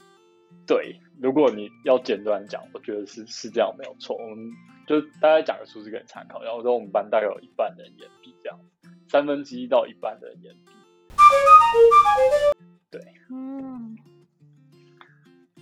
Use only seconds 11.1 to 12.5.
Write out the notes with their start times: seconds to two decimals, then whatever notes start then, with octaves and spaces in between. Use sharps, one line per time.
11.19 D6
11.32 C#5
11.46 D#6
11.60 A#5
11.74 A#4
11.91 D6
12.05 G#5
12.17 C5
12.31 D5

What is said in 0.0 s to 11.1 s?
对。如果你要简短讲，我觉得是是这样，没有错。我们就大概讲个数字给你参考。然后说，我们班大概有一半的人延毕，这样三分之一到一半的人延毕。